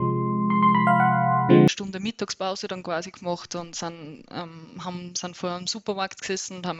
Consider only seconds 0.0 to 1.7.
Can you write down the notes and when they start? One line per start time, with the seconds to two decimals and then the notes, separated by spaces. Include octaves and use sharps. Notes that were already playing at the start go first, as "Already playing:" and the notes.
Already playing: C3 F3 G#3 C6
0.50 C6
0.63 C6
0.75 B5
0.87 F5
1.00 F#5
1.49 D3 F3 G#3 C4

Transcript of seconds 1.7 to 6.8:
Stunde Mittagspause dann quasi gemacht und sind, ähm, haben, sind vor einem Supermarkt gesessen und haben